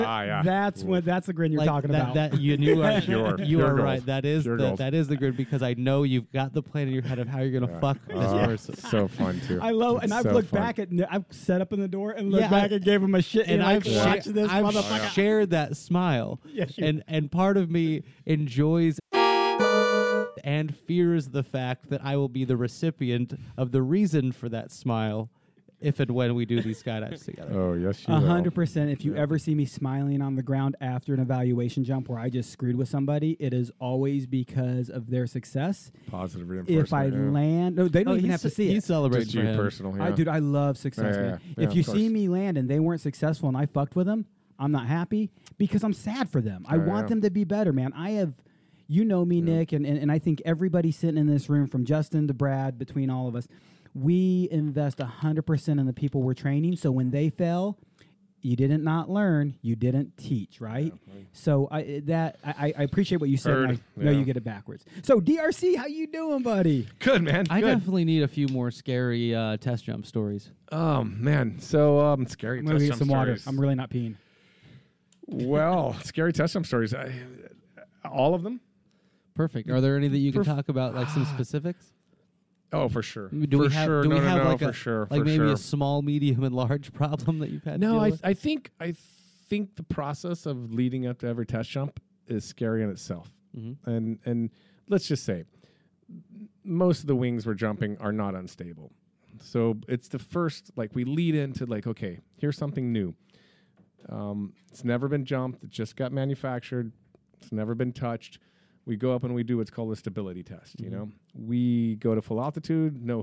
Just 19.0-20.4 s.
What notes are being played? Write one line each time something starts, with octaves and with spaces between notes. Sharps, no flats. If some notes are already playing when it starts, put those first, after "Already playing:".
A#3 F4 G4 G#5
G#3 A4 B4 D5 D#5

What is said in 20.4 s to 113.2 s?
and fears the fact that I will be the recipient of the reason for that smile if and when we do these skydives together. Oh yes, you A hundred percent. If you ever see me smiling on the ground after an evaluation jump where I just screwed with somebody, it is always because of their success. Positive reinforcement. If I yeah. land, no, they don't Oh, even have to see he's it. celebrating just for you him. personal. Yeah. I, dude, I love success, Yeah, yeah, man. yeah. Yeah, if you of see me land and they weren't successful and I fucked with them, I'm not happy because I'm sad for them. I Yeah, want yeah. them to be better, man. I have, you know me, Nick, and, and, and I think everybody sitting in this room, from Justin to Brad, between all of us, we invest 100% in the people we're training. So when they fail, you didn't not learn, you didn't teach, right? So I that I, I appreciate what you said. and Heard. I know Yeah. you get it backwards. So DRC, how you doing, buddy? Good man. I good. definitely need a few more scary uh, test jump stories. Oh man, so um, scary. I'm gonna test get jump some water. stories. I'm really not peeing. well, scary test jump stories. I, all of them. Perfect. Are there any that you can Perf- talk about, like some specifics? Oh, for sure. Do for we have, sure. do we no, have no, like for a, sure. like for maybe sure. a small, medium, and large problem that you've had? to No, deal I, with? I think I think the process of leading up to every test jump is scary in itself. Mm-hmm. And and let's just say most of the wings we're jumping are not unstable. So it's the first like we lead into like okay, here's something new. Um, it's never been jumped. It just got manufactured. It's never been touched. We go up and we do what's called a stability test. You know, we go to full altitude, no